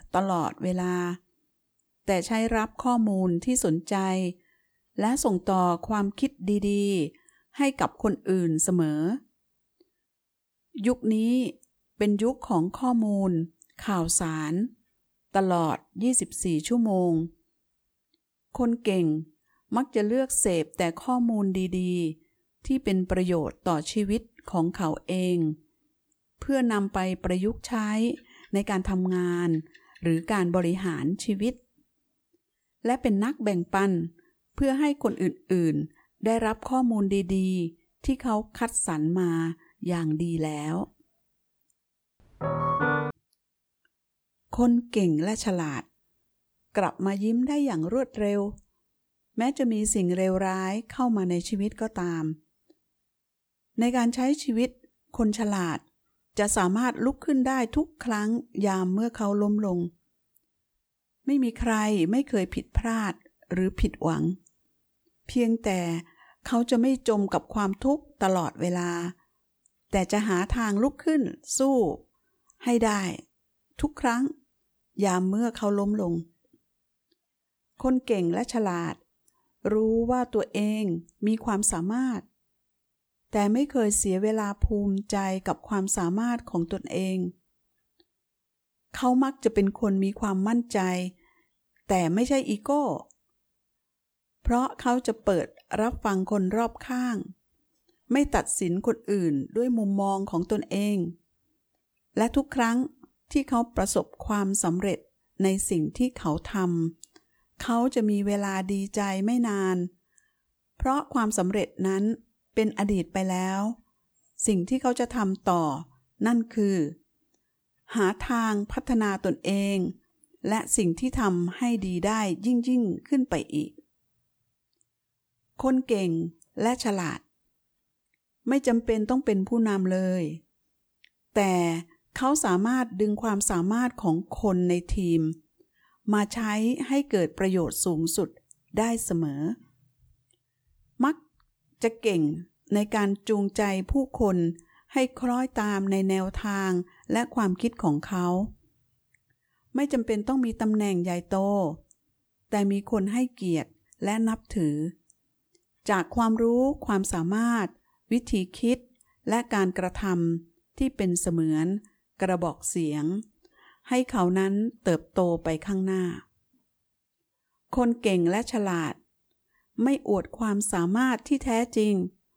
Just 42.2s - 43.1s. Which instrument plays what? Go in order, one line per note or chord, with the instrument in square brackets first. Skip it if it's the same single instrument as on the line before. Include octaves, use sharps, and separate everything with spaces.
[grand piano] D#1 C#5
[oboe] C#6
[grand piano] D3 B3 A#4 [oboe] D4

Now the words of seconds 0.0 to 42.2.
ตลอดเวลาแต่ใช้รับข้อมูลที่สนใจและส่งต่อความคิดดีๆ ให้กับคนอื่นเสมอยุคนี้เป็นยุคของข้อมูลข่าวสารตลอด 24 ชั่วโมง คนเก่งมักจะเลือกเสพแต่ข้อมูลดีๆ ที่เป็นประโยชน์ต่อชีวิตของเขาเองเพื่อนำไปประยุกต์ใช้ในการทำงานหรือการบริหารชีวิตและเป็นนักแบ่งปันเพื่อให้คนอื่นๆ ได้รับข้อมูลดีๆ ที่เขาคัดสรรมาอย่างดีแล้ว